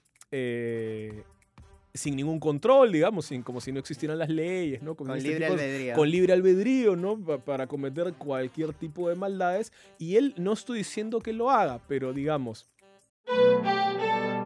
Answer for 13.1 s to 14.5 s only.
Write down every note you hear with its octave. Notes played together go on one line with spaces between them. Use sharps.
B2 F#3 A3 B4
G4
B2 G3 A4